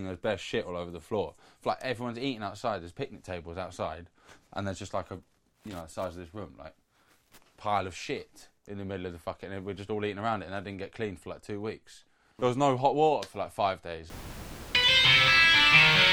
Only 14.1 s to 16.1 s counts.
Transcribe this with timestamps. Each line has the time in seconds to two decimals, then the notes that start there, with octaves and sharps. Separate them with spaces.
14.75 B4
14.89 C5
15.04 C3
15.28 E4
15.54 D4
15.73 D#3
15.95 F#3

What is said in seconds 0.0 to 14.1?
There's bare shit all over the floor. Like everyone's eating outside. There's picnic tables outside, and there's just like a, you know, the size of this room, like pile of shit in the middle of the fucking. And we're just all eating around it, and that didn't get cleaned for like two weeks. There was no hot water for like five days.